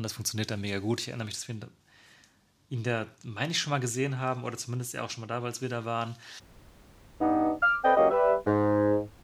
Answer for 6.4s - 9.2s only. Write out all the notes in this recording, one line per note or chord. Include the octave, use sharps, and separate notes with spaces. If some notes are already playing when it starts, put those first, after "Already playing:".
G2 B3 D4 D#4
D6 F6
C4 A4 B4 D5 D#5 G5
C#2 F#3 A#3 C#4 G4 D#5
G3 B4 E5
G#2